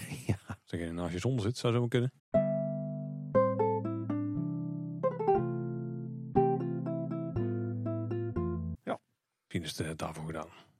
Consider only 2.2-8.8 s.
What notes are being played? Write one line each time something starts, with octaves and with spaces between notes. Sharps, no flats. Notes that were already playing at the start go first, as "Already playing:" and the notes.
D3 G3 B3 E5
A2 G3 C4 C5
A4
E4
D4
C3 E3 G3
C5
B4
A4
G4
C3 E3 A3 F4
C3 E3 A3 C4 G4
F4
E4
E4
A2 G3 B3 F4
E4
F4
F2 E3 A3 F4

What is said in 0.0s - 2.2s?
Ja. Als degene naast je zonder zit, zou zo maar kunnen.